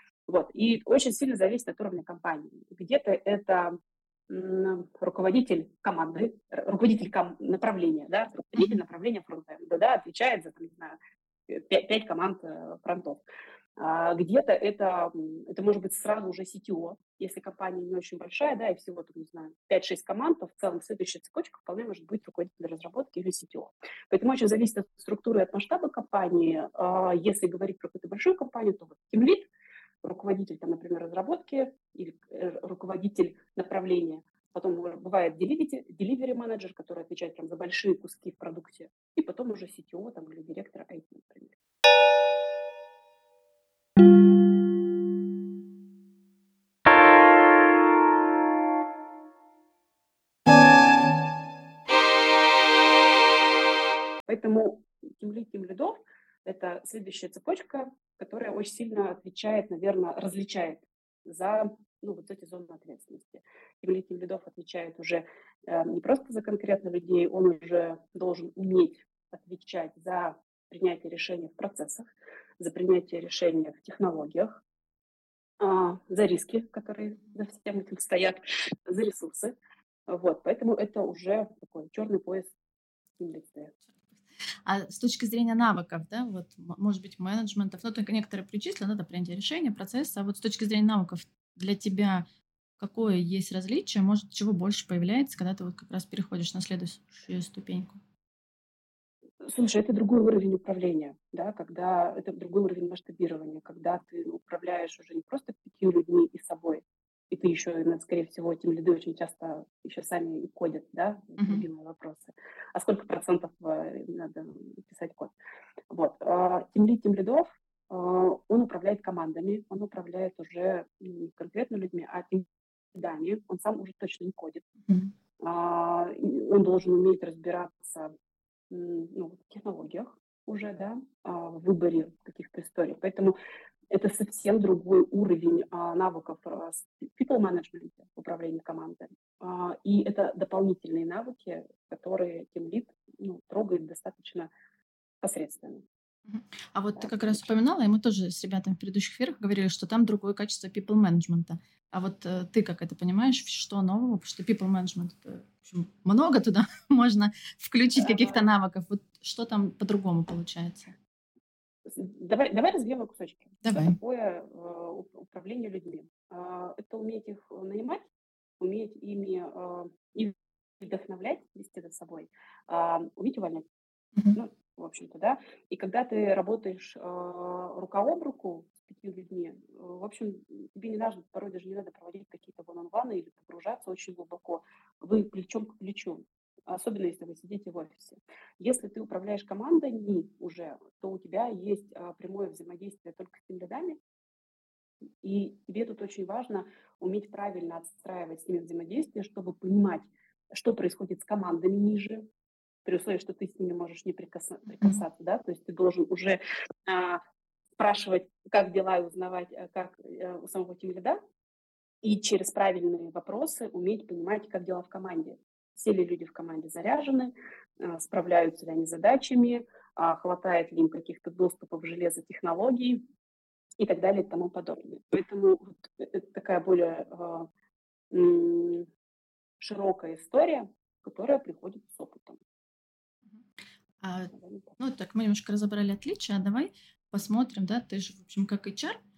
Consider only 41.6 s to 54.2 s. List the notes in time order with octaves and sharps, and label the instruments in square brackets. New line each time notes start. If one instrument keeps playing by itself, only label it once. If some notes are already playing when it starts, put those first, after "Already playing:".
[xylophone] B4 D5 G#5 A#5
[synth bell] G3 F4
[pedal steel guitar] D#4 F4 A4 A#4 C#5
[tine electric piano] D#3 [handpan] B3 C#4 D5 [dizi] G#5 [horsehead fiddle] A5
[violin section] D#4 G4 A#4 C5 C6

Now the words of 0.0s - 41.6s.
Вот. И очень сильно зависит от уровня компании. Где-то это руководитель команды, руководитель ком- направления, да, руководитель направления фронтенда, да, отвечает за, там, не знаю, пять, команд э, фронтов. А где-то это, это может быть сразу уже CTO, если компания не очень большая, да, и всего, там, не знаю, 5-6 команд, то в целом следующая цепочка вполне может быть руководитель разработки или CTO. Поэтому очень зависит от структуры и от масштаба компании. А если говорить про какую-то большую компанию, то вот Team Lead, руководитель, там, например, разработки или э, руководитель направления, потом бывает delivery менеджер, который отвечает прям за большие куски в продукте, и потом уже CTO там, или директор IT, например.